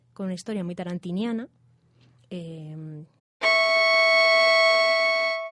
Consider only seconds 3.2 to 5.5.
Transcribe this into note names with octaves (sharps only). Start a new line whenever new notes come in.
E5 C#6